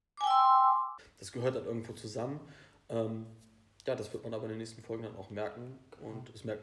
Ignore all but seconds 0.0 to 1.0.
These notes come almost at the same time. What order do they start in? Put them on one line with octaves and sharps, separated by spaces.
D6 G#5 G5 E6 C6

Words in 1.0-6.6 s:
Das gehört halt irgendwo zusammen. Ähm, ja, das wird man aber in den nächsten Folgen dann auch merken und das merkt